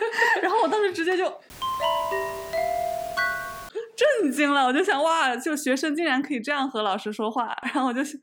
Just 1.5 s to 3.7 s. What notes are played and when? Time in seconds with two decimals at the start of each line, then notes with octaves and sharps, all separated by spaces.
1.62 C6
1.80 D5 E5 A#5 B5
2.11 G4 A#6
2.53 E5 F5
3.17 C#6 F#6 G6 B6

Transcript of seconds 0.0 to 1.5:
然后我当时直接就